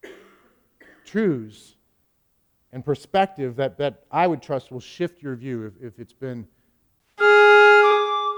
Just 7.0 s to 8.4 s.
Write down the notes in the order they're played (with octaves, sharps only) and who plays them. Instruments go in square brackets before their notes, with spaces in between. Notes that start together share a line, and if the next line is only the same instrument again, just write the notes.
[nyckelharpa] G#4 [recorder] F6
[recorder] D6